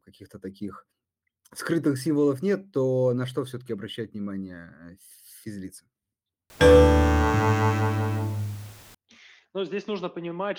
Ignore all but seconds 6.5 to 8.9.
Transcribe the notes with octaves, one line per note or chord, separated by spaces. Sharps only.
D#2 A2 D4 B4
G#2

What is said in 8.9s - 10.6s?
Ну, здесь нужно понимать,